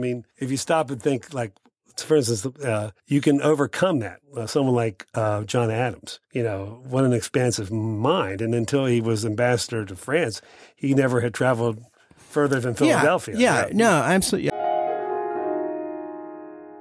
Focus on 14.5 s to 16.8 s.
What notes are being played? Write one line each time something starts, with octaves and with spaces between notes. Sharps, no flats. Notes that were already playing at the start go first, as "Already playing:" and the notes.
Already playing: F4 G#4 D#5 F#5 G#5
F5
D#5 F#5
G#4
F#4
F4 G#4
F4
D#4 F#4